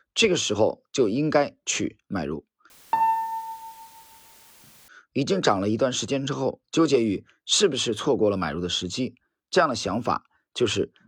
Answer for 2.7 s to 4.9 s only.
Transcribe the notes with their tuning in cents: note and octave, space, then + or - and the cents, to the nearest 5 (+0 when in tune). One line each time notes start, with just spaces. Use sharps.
A5 +40